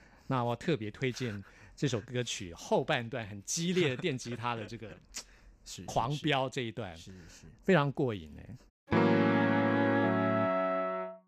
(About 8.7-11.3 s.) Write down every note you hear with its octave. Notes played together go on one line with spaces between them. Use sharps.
A2 E3 F#3 A#3 C#4
F#3 E5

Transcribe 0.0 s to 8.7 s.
那我特别推荐这首歌曲后半段很激烈的电吉他的这个是狂，飙这一段，是是是，非常过瘾哎。